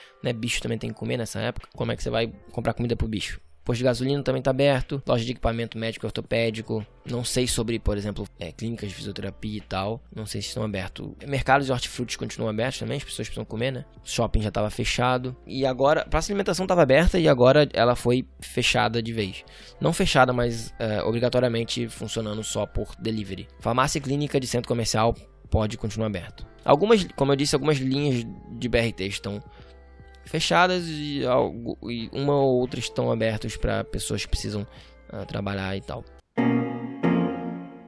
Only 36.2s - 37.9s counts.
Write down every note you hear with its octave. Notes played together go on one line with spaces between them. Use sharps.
B2 A#3 C#4
F2 F3 A#3 C#4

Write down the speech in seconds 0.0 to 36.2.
né? Bicho também tem que comer nessa época. Como é que você vai comprar comida pro bicho? Posto de gasolina também está aberto. Loja de equipamento médico e ortopédico. Não sei sobre, por exemplo, é, clínicas de fisioterapia e tal. Não sei se estão abertos. Mercados de hortifrutis continuam abertos também. As pessoas precisam comer, né? O shopping já estava fechado. E agora, praça de alimentação estava aberta e agora ela foi fechada de vez. Não fechada, mas é, obrigatoriamente funcionando só por delivery. Farmácia e clínica de centro comercial pode continuar aberto. Algumas, como eu disse, algumas linhas de BRT estão fechadas e, algo, e uma ou outra estão abertas para pessoas que precisam uh, trabalhar e tal.